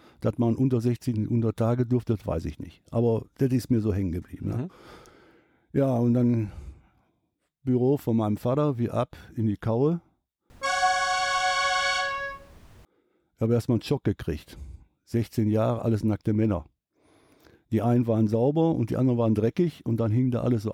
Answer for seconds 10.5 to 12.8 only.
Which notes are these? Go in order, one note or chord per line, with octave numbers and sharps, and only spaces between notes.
C#5 F#5 C#6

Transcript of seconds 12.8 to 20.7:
Ich habe erstmal einen Schock gekriegt. 16 Jahre, alles nackte Männer. Die einen waren sauber und die anderen waren dreckig und dann hingen da alles so